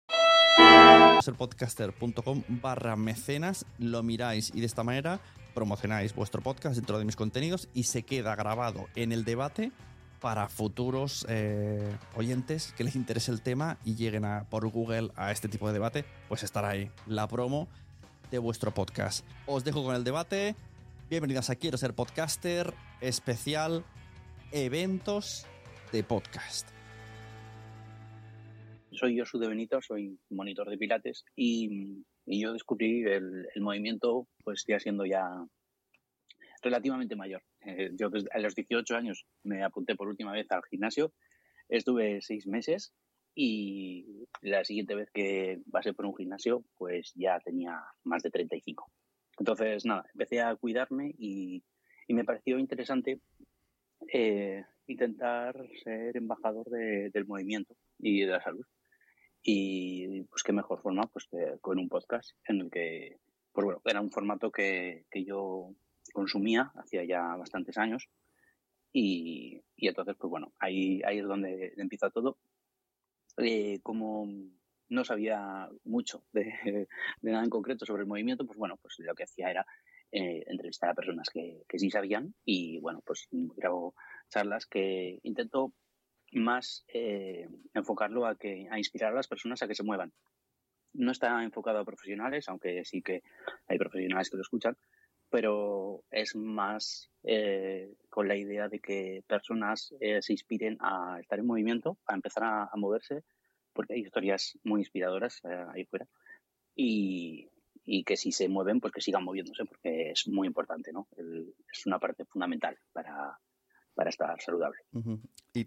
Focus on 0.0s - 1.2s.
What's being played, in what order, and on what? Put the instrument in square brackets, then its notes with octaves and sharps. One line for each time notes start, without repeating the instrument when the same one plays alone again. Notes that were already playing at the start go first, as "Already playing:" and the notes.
[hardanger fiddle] E5
[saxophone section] E2 A#3 E4 [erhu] G5